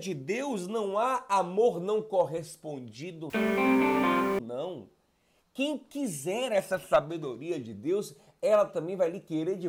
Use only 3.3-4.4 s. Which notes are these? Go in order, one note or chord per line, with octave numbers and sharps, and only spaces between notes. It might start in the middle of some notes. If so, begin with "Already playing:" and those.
G3 A3
C4
C3
D3 D4
G3
F3 F4